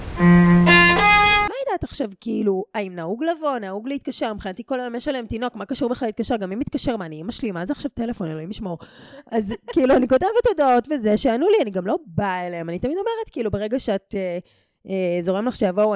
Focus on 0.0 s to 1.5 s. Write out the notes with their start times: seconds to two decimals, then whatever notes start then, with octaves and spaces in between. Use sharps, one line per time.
0.17 F3
0.68 F4
0.98 G#4